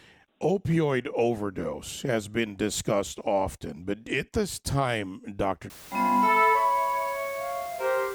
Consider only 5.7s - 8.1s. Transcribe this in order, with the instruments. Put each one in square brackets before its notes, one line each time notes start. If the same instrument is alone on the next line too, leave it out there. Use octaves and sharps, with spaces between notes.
[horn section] C3 C#4 F4 [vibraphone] G3 B3 [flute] B5
[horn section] A4 [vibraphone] E5
[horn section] C#5
[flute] F5
[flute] G4 [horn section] A#4 C5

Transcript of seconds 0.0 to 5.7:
opioid overdose has been discussed often, but at this time, Dr.